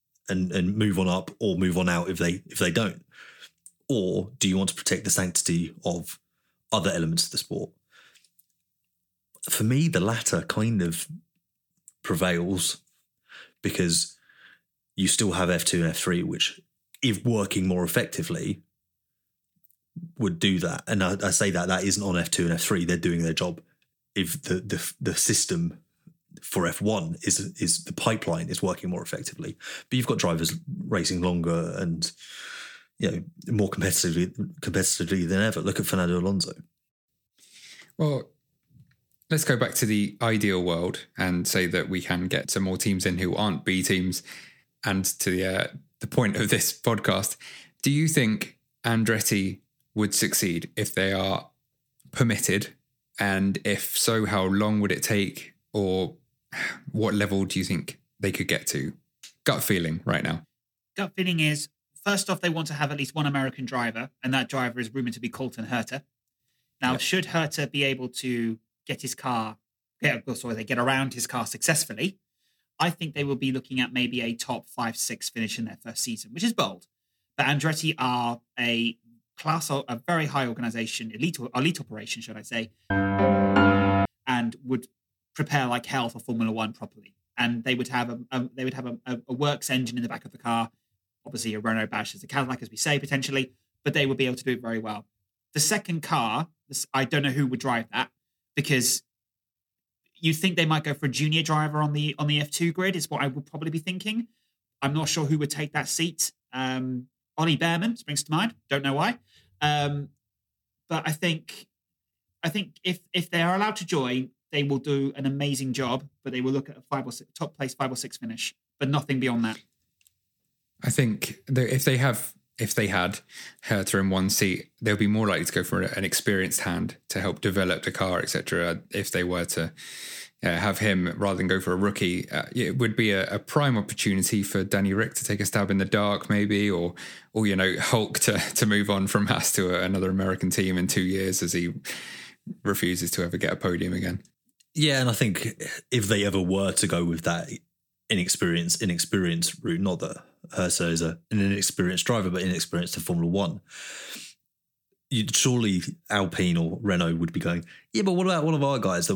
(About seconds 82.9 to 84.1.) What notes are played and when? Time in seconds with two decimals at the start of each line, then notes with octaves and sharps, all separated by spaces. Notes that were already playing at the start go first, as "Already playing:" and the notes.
Already playing: G2 G6
83.19 G3 C4
83.56 G2 F6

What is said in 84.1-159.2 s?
and would prepare like hell for Formula One properly. And they would have a, a they would have a, a, works engine in the back of the car, obviously a Renault badge as a Cadillac, as we say potentially, but they would be able to do it very well. The second car, I don't know who would drive that because you think they might go for a junior driver on the on the F2 grid is what I would probably be thinking. I'm not sure who would take that seat. Um, Ollie Bearman springs to mind. Don't know why, um, but I think I think if if they are allowed to join, they will do an amazing job. But they will look at a five or six, top place five or six finish, but nothing beyond that. I think if they have if they had Herta in one seat, they'll be more likely to go for an experienced hand to help develop the car, etc. If they were to uh, have him rather than go for a rookie, uh, it would be a, a, prime opportunity for Danny Ric to take a stab in the dark, maybe, or or you know Hulk to to move on from Haas to a, another American team in two years as he refuses to ever get a podium again. Yeah, and I think if they ever were to go with that inexperienced inexperienced route, not that Herta is a, an inexperienced driver, but inexperienced to Formula One. You'd surely Alpine or Renault would be going, yeah, but what about one of our guys that